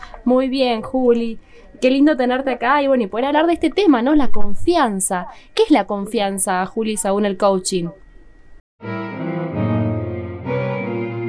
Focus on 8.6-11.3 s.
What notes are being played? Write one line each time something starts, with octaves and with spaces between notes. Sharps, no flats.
A2 G3 E4 A#4
E3 F3 G3 C4
F#2 A2 C#3 A#3 C#4 D#4
F#2 F3
C3 G3 B3 C#4 A#4 B4
A#2 F4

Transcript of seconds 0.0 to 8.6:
Muy bien, Juli. Qué lindo tenerte acá y bueno, y poder hablar de este tema, ¿no? La confianza. ¿Qué es la confianza, Juli, según el coaching?